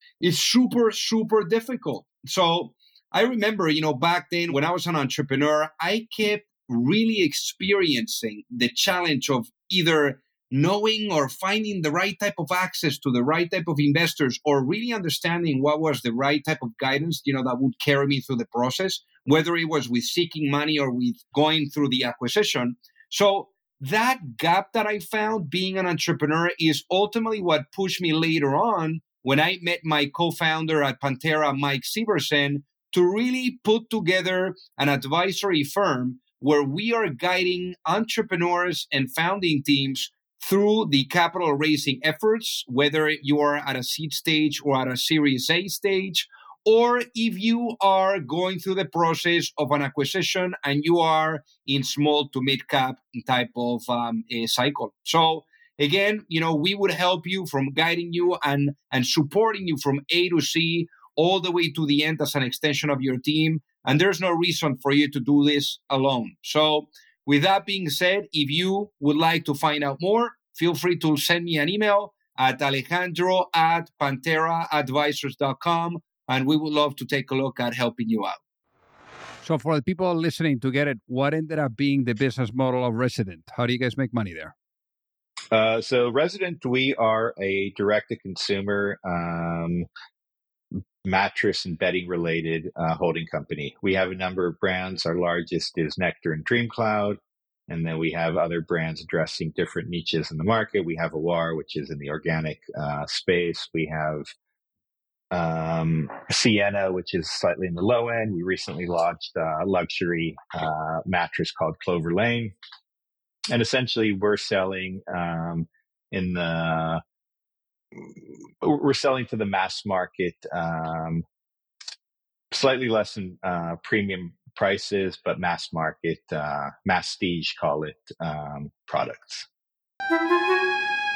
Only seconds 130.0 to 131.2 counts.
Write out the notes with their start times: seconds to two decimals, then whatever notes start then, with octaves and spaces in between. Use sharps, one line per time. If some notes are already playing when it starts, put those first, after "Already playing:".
Already playing: G5
130.10 E4
130.28 F4 G#5
130.48 F#4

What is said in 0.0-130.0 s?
is super, super difficult. So I remember, you know, back then when I was an entrepreneur, I kept really experiencing the challenge of either knowing or finding the right type of access to the right type of investors or really understanding what was the right type of guidance you know that would carry me through the process whether it was with seeking money or with going through the acquisition. So that gap that i found being an entrepreneur is ultimately what pushed me later on when i met my co-founder at Panthera mike Sieversen, to really put together an advisory firm where we are guiding entrepreneurs and founding teams through the capital raising efforts, whether you are at a seed stage or at a Series A stage, or if you are going through the process of an acquisition and you are in small to mid cap type of um, cycle. So again, you know, we would help you from guiding you and and supporting you from A to C all the way to the end as an extension of your team. And there's no reason for you to do this alone. So with that being said, if you would like to find out more, feel free to send me an email at alejandro at pantheraadvisors.com and we would love to take a look at helping you out. So, for the people listening to get it, what ended up being the business model of Resident? How do you guys make money there? Uh, so, Resident, we are a direct to consumer um, mattress and bedding related uh, holding company. We have a number of brands. Our largest is Nectar and DreamCloud. And then we have other brands addressing different niches in the market. We have Awara, which is in the organic uh, space. We have um, Siena, which is slightly in the low end. We recently launched a luxury uh, mattress called Clover Lane. And essentially, we're selling um, in the we're selling to the mass market, um, slightly less than uh, premium prices, but mass market, uh, masstige, call it, um, products.